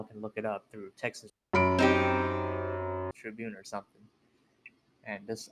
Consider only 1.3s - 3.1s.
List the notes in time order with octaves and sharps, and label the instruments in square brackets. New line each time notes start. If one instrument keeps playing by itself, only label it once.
[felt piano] F#2 B5 D7
[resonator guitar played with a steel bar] C4 D#4 G4